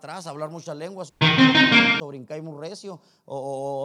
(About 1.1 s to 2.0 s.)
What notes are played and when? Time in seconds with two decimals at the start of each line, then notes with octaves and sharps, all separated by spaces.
1.22 D#3
1.38 C4
1.55 D#4
1.72 A#3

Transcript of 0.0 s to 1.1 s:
atrás, hablar muchas lenguas